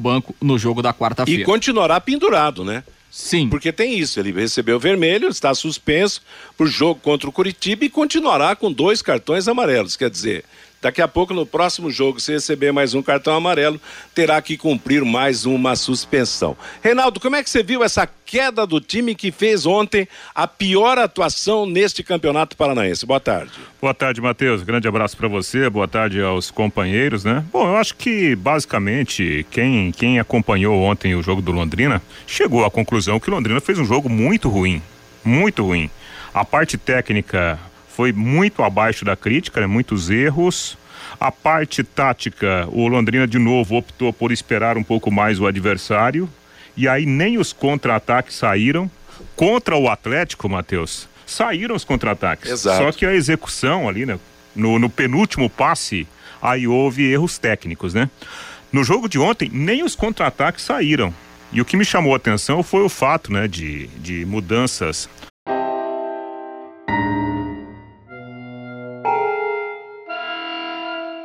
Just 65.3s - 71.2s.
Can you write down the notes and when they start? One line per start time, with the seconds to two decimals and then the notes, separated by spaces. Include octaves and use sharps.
65.47 C4 E4 G4 D#5 E5 A5
66.88 D1 G#2 D4 A#5 A#6 B6
68.09 B2 F5
69.05 G#4 A4 F5 G5 G#5 A#5
70.09 E4 F5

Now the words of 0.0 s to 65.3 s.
banco no jogo da quarta-feira. E continuará pendurado, né? Sim. Porque tem isso, ele recebeu vermelho, está suspenso por jogo contra o Curitiba e continuará com dois cartões amarelos. Quer dizer, Daqui a pouco, no próximo jogo, se receber mais um cartão amarelo, terá que cumprir mais uma suspensão. Reinaldo, como é que você viu essa queda do time que fez ontem a pior atuação neste campeonato paranaense? Boa tarde. Boa tarde, Matheus. Grande abraço para você. Boa tarde aos companheiros, né? Bom, eu acho que basicamente quem, quem acompanhou ontem o jogo do Londrina chegou à conclusão que o Londrina fez um jogo muito ruim. Muito ruim. A parte técnica foi muito abaixo da crítica, né? muitos erros. A parte tática, o Londrina de novo optou por esperar um pouco mais o adversário. E aí nem os contra-ataques saíram. Contra o Atlético, Matheus, saíram os contra-ataques. Só que a execução ali, né? No, no penúltimo passe, aí houve erros técnicos, né? No jogo de ontem, nem os contra-ataques saíram. E o que me chamou a atenção foi o fato, né, de, de mudanças